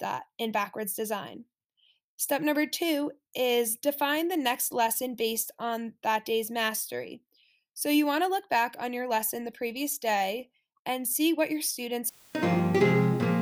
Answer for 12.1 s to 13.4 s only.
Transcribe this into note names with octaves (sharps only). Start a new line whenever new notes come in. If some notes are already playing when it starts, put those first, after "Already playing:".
D#4
G2 F3 A#3 F4
G4
C3 F3 G#3 G#4
A#2 F3 A#3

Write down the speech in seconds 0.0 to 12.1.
that in backwards design. Step number two is define the next lesson based on that day's mastery. So you want to look back on your lesson the previous day and see what your students